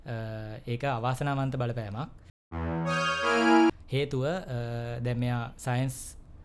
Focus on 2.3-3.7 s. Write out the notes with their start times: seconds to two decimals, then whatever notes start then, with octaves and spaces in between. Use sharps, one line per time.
2.51 E2
2.85 C#5 D#6 F6 G6
3.22 A#3 E4 G#5 F6 D7